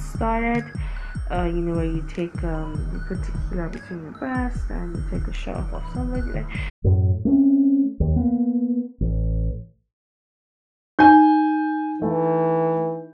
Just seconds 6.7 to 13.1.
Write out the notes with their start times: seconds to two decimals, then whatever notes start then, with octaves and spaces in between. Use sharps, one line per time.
6.84 F#2 A2
7.25 A3 C4 C#4
8.00 D#2
8.16 A#3 B3
9.01 A1
10.99 D#4 G#5 G6
12.02 E3 A3